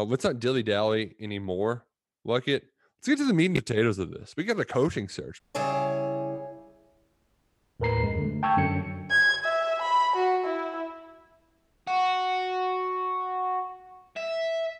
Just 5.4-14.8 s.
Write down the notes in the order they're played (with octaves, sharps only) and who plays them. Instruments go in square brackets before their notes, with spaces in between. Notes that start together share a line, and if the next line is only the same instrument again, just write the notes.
[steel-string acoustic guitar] C#3 G3 E4 G#4 C#5
[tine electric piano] D#2 A2 A#4 B4 A#5 C7
F#2 G#3
D3 A3
G5 A5 C#6 E6 G6 G#6
F#2 D3 F#3 C#7
[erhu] G#6
E5
B5
F#4
E4
[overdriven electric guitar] F#4
E5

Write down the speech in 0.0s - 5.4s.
let's not dilly dally anymore. Like it. Let's get to the meat and potatoes of this. We got a coaching search,